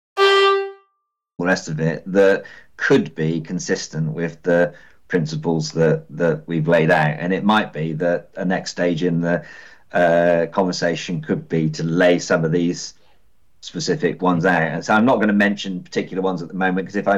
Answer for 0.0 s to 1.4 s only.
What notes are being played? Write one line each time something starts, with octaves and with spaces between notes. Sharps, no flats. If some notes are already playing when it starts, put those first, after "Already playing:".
G4